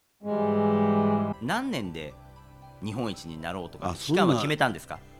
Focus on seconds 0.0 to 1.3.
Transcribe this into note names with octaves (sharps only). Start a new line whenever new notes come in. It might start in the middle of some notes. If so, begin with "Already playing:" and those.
G#2 E3 G3 G#3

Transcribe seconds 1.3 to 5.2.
何年で日本一になろうとか期間は決めたんですか？